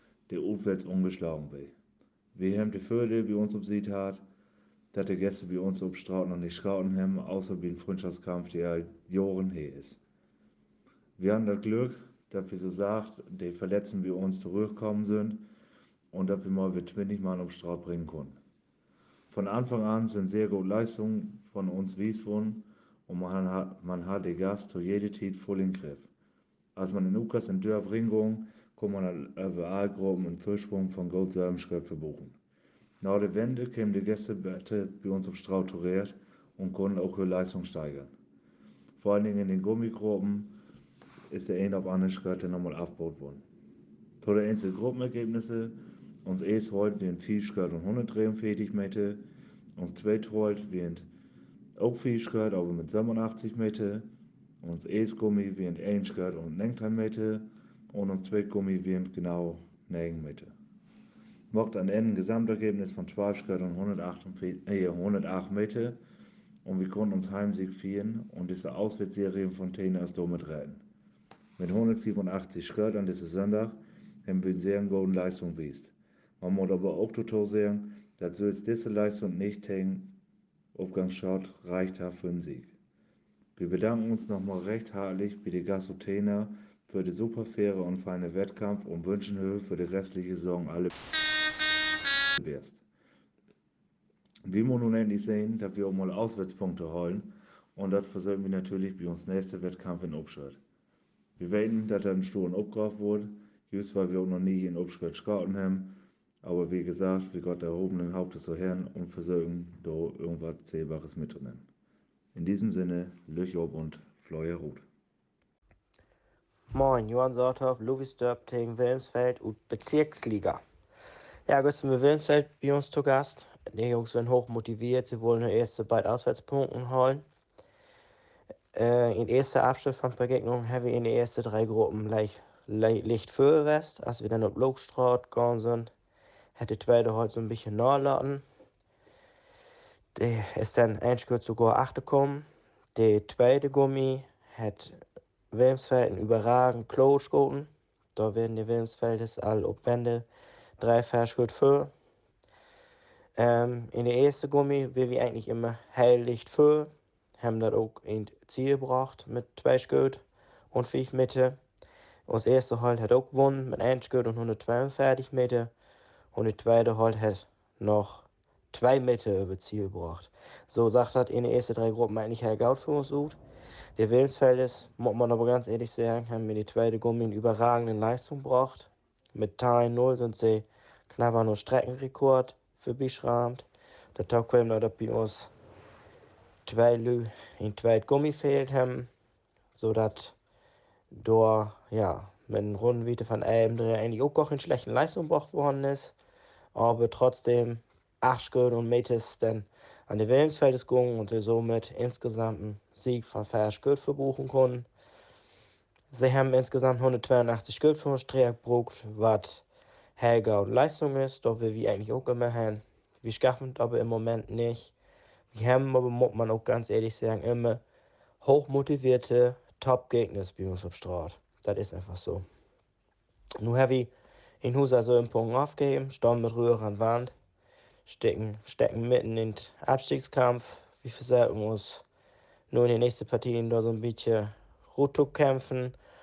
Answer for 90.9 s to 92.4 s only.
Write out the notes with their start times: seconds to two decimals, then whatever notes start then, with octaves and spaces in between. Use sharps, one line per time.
91.14 D#4
91.59 D#4
92.05 C#4